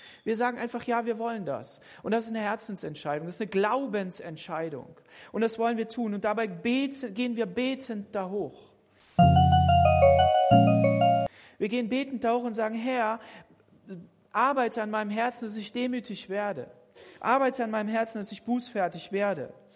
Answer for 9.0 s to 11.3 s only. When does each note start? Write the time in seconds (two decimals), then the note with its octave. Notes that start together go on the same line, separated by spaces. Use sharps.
9.19 F3 F5
9.21 F2 C#3
9.36 F#5
9.52 F#5
9.68 F5
9.85 D#5
10.02 C#5
10.19 F#5
10.34 F#5
10.51 A#2 F3 G#3 C#4 F5
10.67 D#5
10.84 C#5
11.01 F5